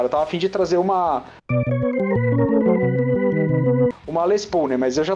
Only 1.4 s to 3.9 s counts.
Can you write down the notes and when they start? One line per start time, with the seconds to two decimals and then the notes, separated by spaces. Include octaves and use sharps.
1.49 B2 D5
1.67 B2 C#5
1.82 B3
1.93 C5
2.00 G3
2.11 A#4
2.15 A#2 B4
2.32 C#4
2.38 A#4
2.49 A3
2.61 B4
2.66 F#3 C5
2.75 B4
2.83 C3
2.99 B3
3.16 G3
3.32 D#3
3.49 C3
3.66 B3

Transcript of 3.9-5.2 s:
uma Les Paul, né? Mas eu já